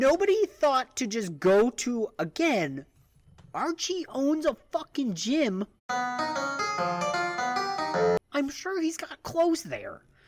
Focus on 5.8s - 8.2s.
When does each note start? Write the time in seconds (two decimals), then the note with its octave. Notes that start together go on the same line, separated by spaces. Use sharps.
5.90 B3
6.19 D#4
6.36 C#4
6.59 G#4
6.78 F3
7.01 D5
7.14 F4
7.38 B3
7.56 G4
7.78 D#4
7.94 F2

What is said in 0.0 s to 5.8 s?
Nobody thought to just go to again. Archie owns a fucking gym.